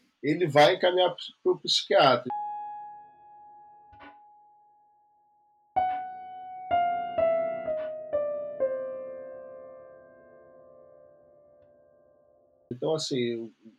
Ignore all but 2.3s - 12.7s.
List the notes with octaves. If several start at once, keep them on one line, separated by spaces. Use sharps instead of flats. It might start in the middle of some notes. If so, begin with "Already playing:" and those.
Already playing: G#5
F#5
F5
E5
D#5
D5
C5